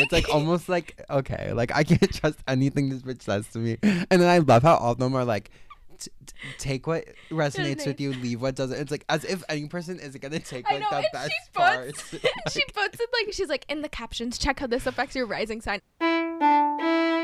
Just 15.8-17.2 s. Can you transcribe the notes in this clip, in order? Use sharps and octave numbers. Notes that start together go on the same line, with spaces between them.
E4
D4
E4